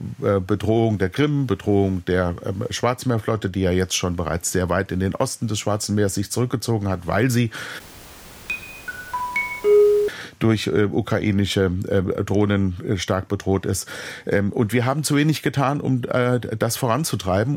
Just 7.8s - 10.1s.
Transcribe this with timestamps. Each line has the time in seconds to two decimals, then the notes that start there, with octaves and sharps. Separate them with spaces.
8.50 D#7
8.88 F#6
9.13 B5
9.36 C#7
9.64 G#4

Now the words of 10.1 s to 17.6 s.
durch äh, ukrainische äh, Drohnen äh, stark bedroht ist. Ähm, und wir haben zu wenig getan, um äh, das voranzutreiben.